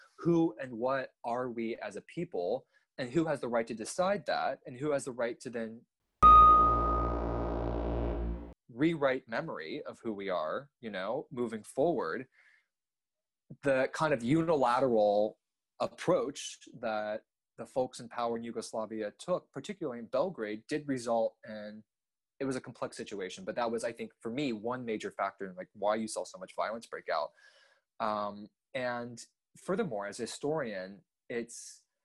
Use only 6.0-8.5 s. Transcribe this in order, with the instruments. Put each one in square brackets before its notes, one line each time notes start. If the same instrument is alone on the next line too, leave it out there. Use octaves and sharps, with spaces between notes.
[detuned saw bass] A#1 [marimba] D#6